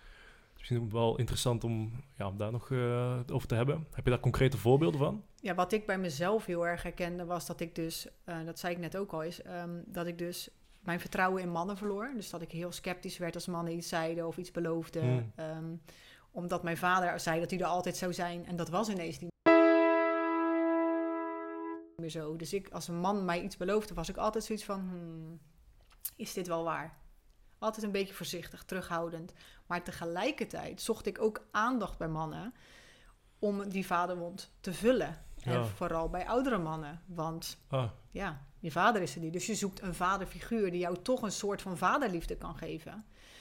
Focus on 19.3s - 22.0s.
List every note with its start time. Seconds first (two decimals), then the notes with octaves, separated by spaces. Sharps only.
19.46 E4 G#4 E5